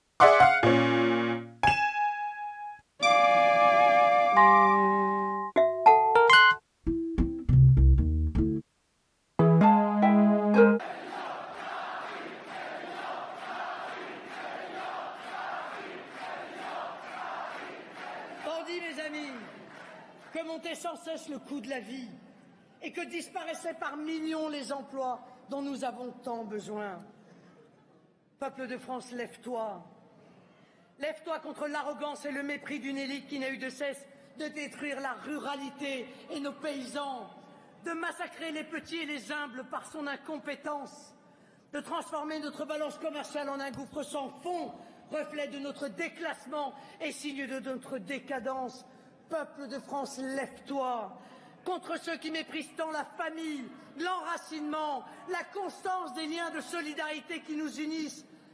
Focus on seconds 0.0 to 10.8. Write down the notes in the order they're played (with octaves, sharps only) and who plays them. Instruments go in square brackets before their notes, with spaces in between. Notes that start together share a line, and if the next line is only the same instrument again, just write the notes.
[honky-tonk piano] G#4 D5 E5 F#5 C6 D6
F5 F#5
A#2 C#4
G#5 E7
[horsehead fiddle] D5 G#5 [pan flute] F5 [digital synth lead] D6
[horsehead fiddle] G3 [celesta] G#5 C6 A#6
[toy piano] F#4 E5
A4 F#5 A5
[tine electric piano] A#4
C6 F#6
[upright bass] E4
C4 E4
C#2 C3
C2
D#2
D2 E4
[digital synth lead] E3 [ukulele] G#4
[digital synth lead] G#3 [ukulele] F5 A5
[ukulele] E4 E5 G5
A#4 C5 G#5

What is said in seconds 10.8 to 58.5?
Tandis, mes amis, que montait sans cesse le coût de la vie et que disparaissaient par millions les emplois dont nous avons tant besoin. Peuple de France, lève-toi. Lève-toi contre l'arrogance et le mépris d'une élite qui n'a eu de cesse de détruire la ruralité et nos paysans, de massacrer les petits et les humbles par son incompétence, de transformer notre balance commerciale en un gouffre sans fond, reflet de notre déclassement et signe de notre décadence. Peuple de France, lève-toi contre ceux qui méprisent tant la famille, l'enracinement, la constance des liens de solidarité qui nous unissent,